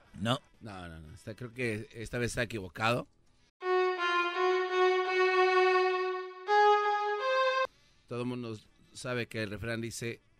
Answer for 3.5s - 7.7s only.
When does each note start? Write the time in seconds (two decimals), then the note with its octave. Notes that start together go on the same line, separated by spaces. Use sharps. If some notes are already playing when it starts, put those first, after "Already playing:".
3.62 F#4
3.98 F4
4.35 F#4
4.70 F#4
5.06 F#4
6.48 G#4
6.84 G#4
7.20 C5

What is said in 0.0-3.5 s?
no, No, no, no. Está, creo que esta vez está equivocado.